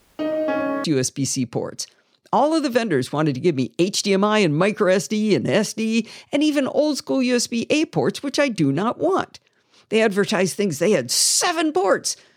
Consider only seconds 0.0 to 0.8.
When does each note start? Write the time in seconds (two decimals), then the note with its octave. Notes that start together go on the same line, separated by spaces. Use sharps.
0.19 D#4
0.48 C#4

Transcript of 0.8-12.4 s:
USB C ports. All of the vendors wanted to give me HDMI and microSD and SD and even old school USB A ports, which I do not want. They advertised things they had seven ports,